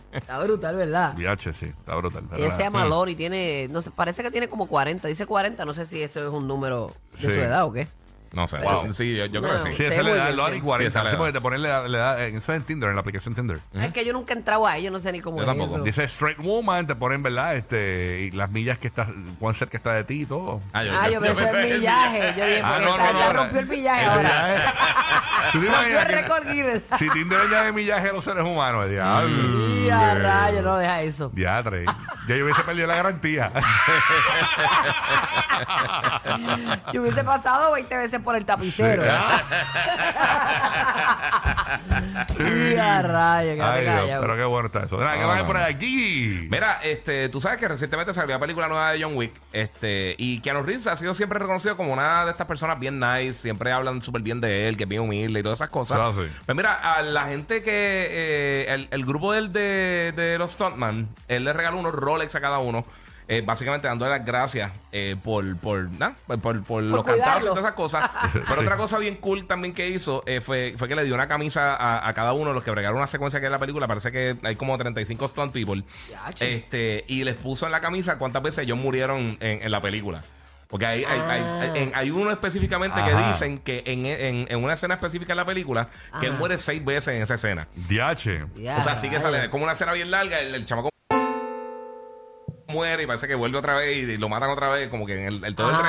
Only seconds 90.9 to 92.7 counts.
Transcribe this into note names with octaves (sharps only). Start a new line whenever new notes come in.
B3 C4 A4